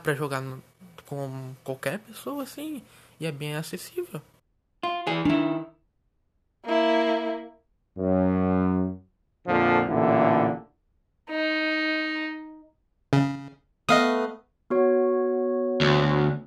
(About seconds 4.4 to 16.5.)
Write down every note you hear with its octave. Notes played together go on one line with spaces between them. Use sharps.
F4
E3 G#4
D#3 D4 E4
A#3 E4
F#2
F2 A#2 D3 F3
A1 A#2 D3 E4
D#4
C#3
A3 B3 D#5 F5 D#6
B3 F#4 C#5
D2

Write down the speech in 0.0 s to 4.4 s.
pra jogar no- com qualquer pessoa, assim. E é bem acessível.